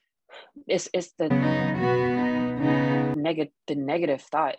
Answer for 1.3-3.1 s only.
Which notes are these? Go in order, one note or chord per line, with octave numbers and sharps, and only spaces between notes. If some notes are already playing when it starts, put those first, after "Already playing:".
Already playing: C#3 F#3 B3
D#4
B2 B3 F#4
D#4
C#3 B3 D#4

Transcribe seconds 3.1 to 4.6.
negative the negative thought